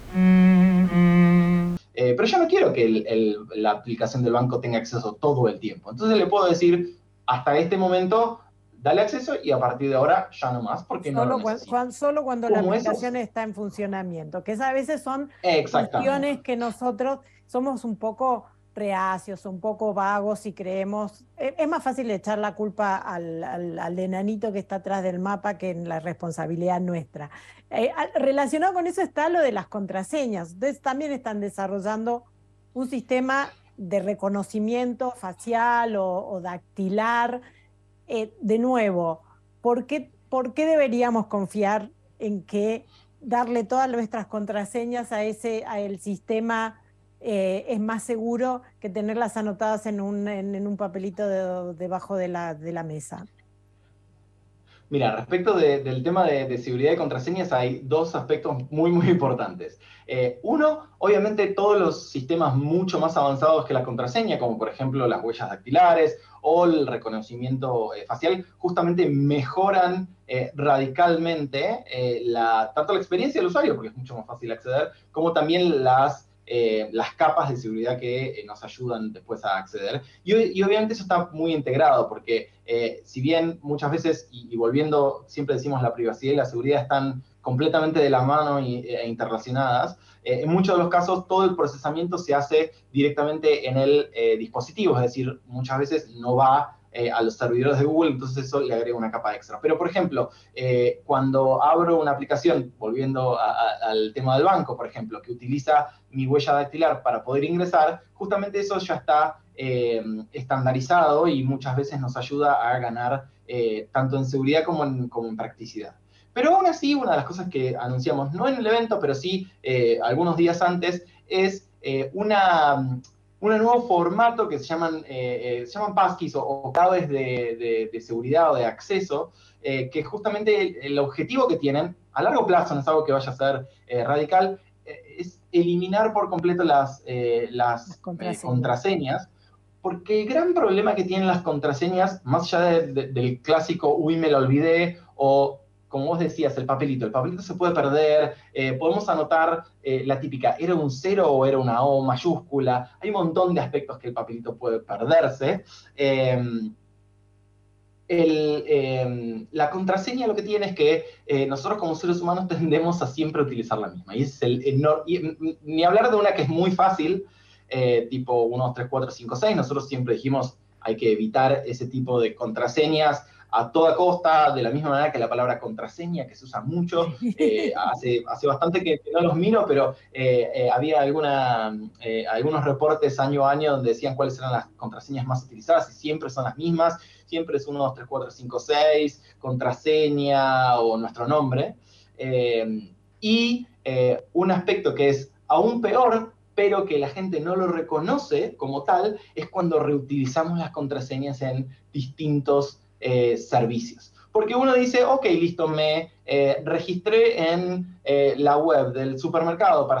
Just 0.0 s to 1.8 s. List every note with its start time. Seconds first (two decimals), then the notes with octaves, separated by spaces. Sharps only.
0.12 F#3
0.87 F3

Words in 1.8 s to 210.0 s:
Eh, pero yo no quiero que la aplicación del banco tenga acceso todo el tiempo. Entonces le puedo decir, hasta este momento, dale acceso y a partir de ahora ya no más, porque solo no cuando, Solo cuando la aplicación está en funcionamiento, que a veces son cuestiones que nosotros somos un poco reacios, un poco vagos y creemos, e, es más fácil echar la culpa al, al, enanito que está atrás del mapa que en la responsabilidad nuestra. Eh, relacionado con eso está lo de las contraseñas. Ustedes también están desarrollando un sistema de reconocimiento facial o, dactilar. Eh, de nuevo, ¿por qué, ¿por qué deberíamos confiar en que darle todas nuestras contraseñas a ese, a sistema eh, es más seguro que tenerlas anotadas en un, en, un papelito debajo de la, de la, mesa. Mira, respecto del tema de, seguridad de contraseñas hay dos aspectos muy, muy importantes. Eh, uno, obviamente todos los sistemas mucho más avanzados que la contraseña, como por ejemplo las huellas dactilares o el reconocimiento eh, facial, justamente mejoran radicalmente tanto la experiencia del usuario, porque es mucho más fácil acceder, como también las eh, las capas de seguridad que eh, nos ayudan después a acceder. Y, obviamente eso está muy integrado, porque eh, si bien muchas veces, y, volviendo, siempre decimos la privacidad y la seguridad están completamente de la mano e interrelacionadas, en muchos de los casos todo el procesamiento se hace directamente en el dispositivo, es decir, muchas veces no va eh, a los servidores de Google, entonces eso le agrega una capa extra. Pero, por ejemplo, eh, cuando abro una aplicación, volviendo al tema del banco, por ejemplo, que utiliza mi huella dactilar para poder ingresar, justamente eso ya está eh, estandarizado y muchas veces nos ayuda a ganar tanto en seguridad como en, como en practicidad. Pero aún así, una de las cosas que anunciamos, no en el evento, pero sí algunos días antes, es una un nuevo formato que se llaman, eh, eh, se llaman passkeys o, claves de, seguridad o de acceso, eh, que justamente el, objetivo que tienen, a largo plazo, no es algo que vaya a ser radical, es eliminar por completo las, las, contraseñas. porque el gran problema que tienen las contraseñas, más allá del clásico, uy, me lo olvidé, o como vos decías, el papelito. El papelito se puede perder, eh, podemos anotar eh, la típica, ¿era un cero o era una O mayúscula? Hay un montón de aspectos que el papelito puede perderse. Em, em, la contraseña lo que tiene es que eh, nosotros como seres humanos tendemos a siempre utilizar la misma. Y es el ni hablar de una que es muy fácil, tipo 1, 2, 3, 4, 5, 6. Nosotros siempre dijimos hay que evitar ese tipo de contraseñas a toda costa, de la misma manera que la palabra contraseña, que se usa mucho. Eh, hace, hace bastante que, no los miro, pero eh, eh, había alguna, algunos reportes año a año donde decían cuáles eran las contraseñas más utilizadas y siempre son las mismas. Siempre es 1, 2, 3, 4, 5, 6, contraseña o nuestro nombre. y un aspecto que es aún peor, pero que la gente no lo reconoce como tal, es cuando reutilizamos las contraseñas en distintos eh, servicios. Porque uno dice, ok, listo, me eh, registré en eh, la web del supermercado para